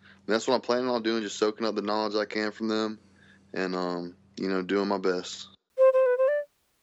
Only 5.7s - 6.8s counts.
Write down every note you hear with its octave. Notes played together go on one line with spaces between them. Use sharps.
C5
C5
B4
C5
D5